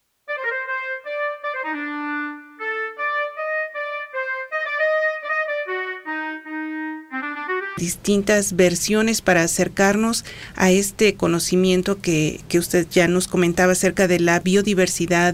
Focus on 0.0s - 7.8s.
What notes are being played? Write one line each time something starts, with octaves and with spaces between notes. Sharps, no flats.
D5
C5
A#4
C5
C5
D5
D5
C5
D#4
D4
A4
D5
D#5
D5
C5
D#5
D5
D#5
D5
D#5
D5
F#4
D#4
D#4
C4
D4
D4
F#4
G4